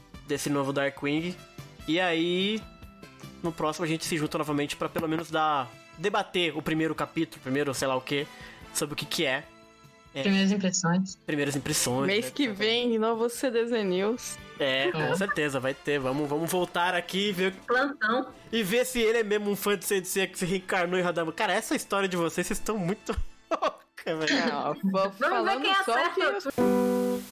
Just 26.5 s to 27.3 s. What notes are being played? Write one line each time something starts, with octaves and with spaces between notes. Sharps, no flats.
G3 B3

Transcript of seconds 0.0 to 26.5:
desse novo Darkwing. E aí. No próximo a gente se junta novamente pra pelo menos dar. debater o primeiro capítulo, primeiro sei lá o que, sobre o que, que é. É. Primeiras impressões. Primeiras impressões. Mês né? que vem, novo CDZ News. É, com certeza, vai ter. Vamos, vamos voltar aqui e ver, Plantão. e ver se ele é mesmo um fã de Sensei que se reencarnou em Radama. Cara, essa história de vocês, vocês estão muito louca, velho. Não, Vamos ver quem só o que acerta.